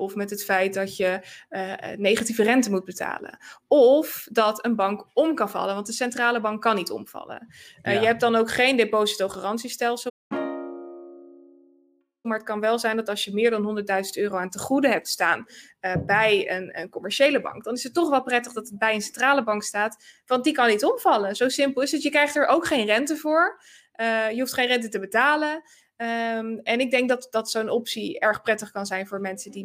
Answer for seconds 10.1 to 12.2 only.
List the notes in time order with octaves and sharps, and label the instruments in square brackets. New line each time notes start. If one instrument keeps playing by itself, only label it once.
[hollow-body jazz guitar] C#4 F4 A#4 D5 D#5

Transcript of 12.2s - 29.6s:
Maar het kan wel zijn dat als je meer dan 100.000 euro aan te goede hebt staan bij een, een commerciële bank, dan is het toch wel prettig dat het bij een centrale bank staat. Want die kan niet omvallen. Zo simpel is het. Je krijgt er ook geen rente voor. Uh, je hoeft geen rente te betalen. Um, en ik denk dat, dat zo'n optie erg prettig kan zijn voor mensen die